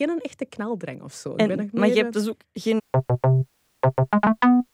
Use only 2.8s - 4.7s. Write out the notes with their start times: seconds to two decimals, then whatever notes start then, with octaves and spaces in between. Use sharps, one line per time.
2.94 C3
3.10 B2
3.24 C3
3.83 C3
3.98 C3
4.13 G#3
4.23 G#3
4.27 A3
4.42 B3